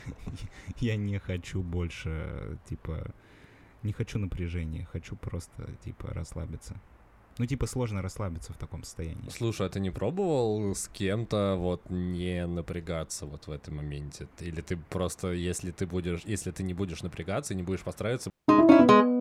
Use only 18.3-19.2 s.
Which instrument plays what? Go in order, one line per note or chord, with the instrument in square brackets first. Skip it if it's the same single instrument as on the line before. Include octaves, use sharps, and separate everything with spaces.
[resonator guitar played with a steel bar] G#3 [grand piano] D#4
[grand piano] E4
[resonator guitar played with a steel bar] C#4 E4 [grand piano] D#4
[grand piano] B3
[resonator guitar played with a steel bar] G#3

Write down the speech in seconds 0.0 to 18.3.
Я не хочу больше, типа, не хочу напряжения, хочу просто, типа, расслабиться. Ну, типа, сложно расслабиться в таком состоянии. Слушай, а ты не пробовал с кем-то вот не напрягаться вот в этом моменте? Или ты просто, если ты будешь, если ты не будешь напрягаться и не будешь постраиваться,